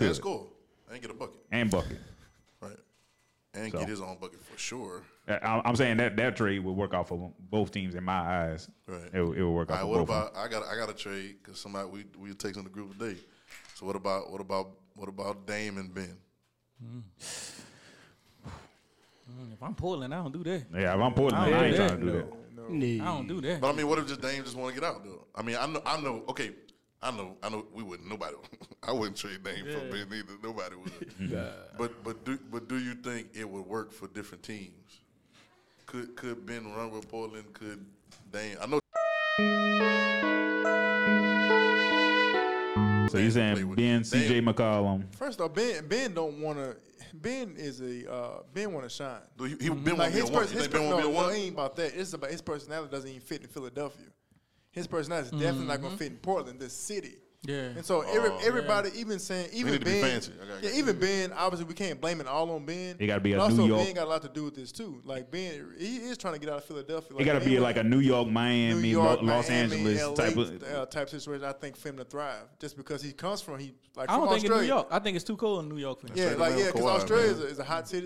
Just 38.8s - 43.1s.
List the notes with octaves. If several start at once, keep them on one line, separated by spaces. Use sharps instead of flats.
D#5 E5
G#3
A4 C#5
D#4 B4
B4 E5
G#3
A4
D#4
F#4 A4
G#2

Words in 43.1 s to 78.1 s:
So Dame you saying Ben, CJ Dame- McCollum? First off, Ben Ben don't want to. Ben is a uh, Ben want to shine. Do He, he Ben Like won't be a his, one. pers- his think Ben per- no, a no, it one? ain't about that. It's about his personality doesn't even fit in Philadelphia. His personality is definitely not gonna fit in Portland, this city. Yeah. And so every, Oh, everybody, even saying, even need to be Ben, fancy. I yeah, even Ben. Obviously, we can't blame it all on Ben. It gotta be a but New also, York- Ben got a lot to do with this too. Like Ben, he is trying to get out of Philadelphia. It got to be was- like a New York, Miami, New York, Los Miami, Angeles LA, type of. uh, type situation. I think for him to thrive, just because he comes from he like I don't from think in New Australia. York. I think it's too cold in New York for him. Yeah, Say like yeah, because Australia is man. a, is a hot city.